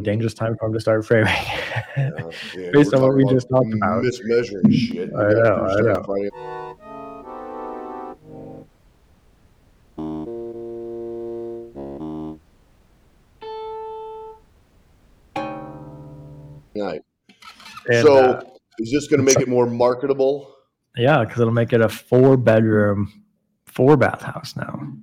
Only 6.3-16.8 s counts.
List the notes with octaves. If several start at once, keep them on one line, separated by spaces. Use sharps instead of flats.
D#3 F#4 B4 A5 A#5
C#3 A3 D#5
B3 C4 D#4 F#4 G4 A4
A2 C3 D#3
D#2
A#2
A#2
C#2
D#2
A4
D2 C3 D#4 C#5 G5 G#5